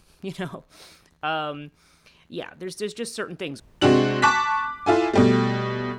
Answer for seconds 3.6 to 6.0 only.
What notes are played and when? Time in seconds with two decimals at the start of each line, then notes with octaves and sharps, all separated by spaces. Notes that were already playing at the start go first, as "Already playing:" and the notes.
3.81 C3 G#3 C4 D4 F#4 F#7
4.22 A5 C#6 D6 F#6 B6
4.86 E4 F4 A4 G#5
5.13 B2 G3 A3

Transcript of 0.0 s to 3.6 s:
you know, um, yeah, there's there's just certain things.